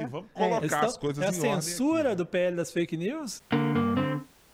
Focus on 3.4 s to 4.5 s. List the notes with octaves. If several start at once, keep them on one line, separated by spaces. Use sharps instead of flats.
D3 A#3
G2 A#3
D3 C4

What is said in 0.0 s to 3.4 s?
E vamos colocar é. as coisas é a censura do PL das fake news?